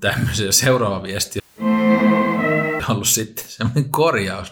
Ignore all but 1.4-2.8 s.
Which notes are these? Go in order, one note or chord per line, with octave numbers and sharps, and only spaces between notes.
E3 A3 B3 C5
D#3 E5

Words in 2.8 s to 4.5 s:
on ollut sitten semmoinen korjaus